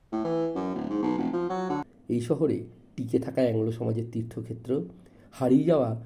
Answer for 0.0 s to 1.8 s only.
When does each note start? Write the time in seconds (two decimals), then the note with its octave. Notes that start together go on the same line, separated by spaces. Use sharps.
0.12 A2
0.25 E3
0.55 F#2
0.75 D1
0.90 G#2
1.02 B1
1.18 F1
1.33 F3
1.49 F#3
1.70 D3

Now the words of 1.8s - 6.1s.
এই শহরে টিকে থাকা অ্যাংলো সমাজের তীর্থক্ষেত্র। হারিয়ে যাওয়া